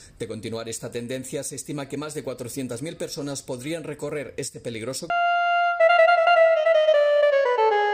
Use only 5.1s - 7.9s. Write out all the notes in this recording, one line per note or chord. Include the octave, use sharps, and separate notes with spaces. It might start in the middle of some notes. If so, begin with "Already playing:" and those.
Already playing: F5
E5
F5
E5
F5
E5
F5
E5
D#5
E5
D#5
D#5
D5
D5
C#5
B4
A4
G#4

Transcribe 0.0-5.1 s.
De continuar esta tendencia, se estima que más de 400.000 personas podrían recorrer este peligroso